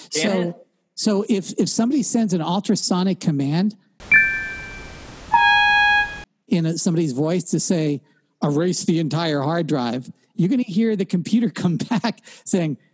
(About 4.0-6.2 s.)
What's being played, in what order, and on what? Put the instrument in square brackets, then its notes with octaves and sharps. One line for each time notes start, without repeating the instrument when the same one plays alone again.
[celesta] G6 A6 D7
[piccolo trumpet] G#5 [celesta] A#5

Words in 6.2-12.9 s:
in a, somebody's voice to say erase the entire hard drive, you're going to hear the computer come back saying,